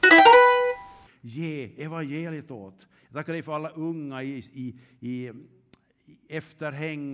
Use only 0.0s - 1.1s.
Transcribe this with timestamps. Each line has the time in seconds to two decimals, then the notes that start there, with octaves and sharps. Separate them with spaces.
0.03 F#4
0.11 E4
0.18 G5
0.25 A#4
0.33 B4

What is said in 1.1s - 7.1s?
ge evangeliet åt. Jag tackar dig för alla unga i, i, i efterhäng